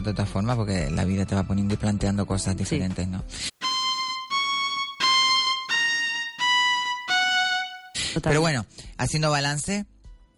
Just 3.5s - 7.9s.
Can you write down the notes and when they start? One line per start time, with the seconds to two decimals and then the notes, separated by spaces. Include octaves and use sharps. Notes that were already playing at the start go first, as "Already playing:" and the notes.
3.62 C6
4.31 C#6
5.00 C6
5.69 A#5
6.39 B5
7.08 F#5